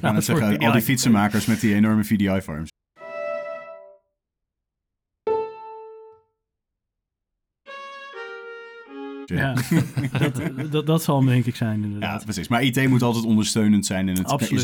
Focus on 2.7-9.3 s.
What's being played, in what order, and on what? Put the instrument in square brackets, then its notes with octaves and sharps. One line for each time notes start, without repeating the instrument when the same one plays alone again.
[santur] G3 [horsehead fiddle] E5
[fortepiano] A4
[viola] C#5
G4 A#4
A#4
C#4 G#4